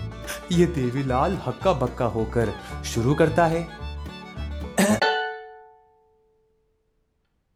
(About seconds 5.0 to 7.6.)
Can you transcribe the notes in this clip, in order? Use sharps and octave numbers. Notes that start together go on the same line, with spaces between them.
A4 F#5 A5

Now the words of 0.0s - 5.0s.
ये देवीलाल हक्का बक्का होकर शुरू करता है।